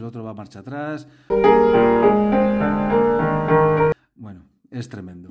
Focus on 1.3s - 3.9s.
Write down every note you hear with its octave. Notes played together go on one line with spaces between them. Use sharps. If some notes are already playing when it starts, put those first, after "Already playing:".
Already playing: G3 A#4
A#3 G#4
A#2 G4
G#3 G#4
C4
D3
A#3
D#3
D#3
A#4